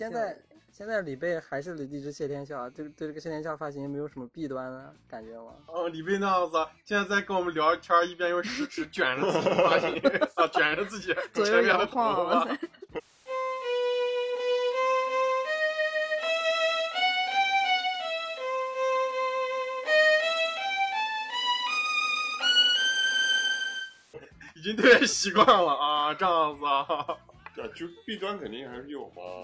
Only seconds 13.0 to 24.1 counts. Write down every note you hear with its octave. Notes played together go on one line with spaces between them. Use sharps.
C5
B4
B4
C5
C5
D#5
E5
F#5
G5
F#5
E5
C5
C5
C5
D#5
E5
G5
A5
B5
D#6
F#6
G6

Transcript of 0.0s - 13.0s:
现在现在李贝还是李一只谢天笑，对对这个谢天笑发型没有什么弊端呢，感觉吗？哦，李贝那样子，现在在跟我们聊天，一边用食指卷着自己的发型啊，卷着自己左右前面的头摇晃，